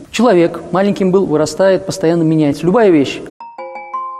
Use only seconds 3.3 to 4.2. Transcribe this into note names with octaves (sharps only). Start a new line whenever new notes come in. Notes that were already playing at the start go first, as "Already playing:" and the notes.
A#5
F4 C5 G#5
G#5
C6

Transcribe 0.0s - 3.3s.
Человек маленьким был, вырастает, постоянно меняется. Любая вещь.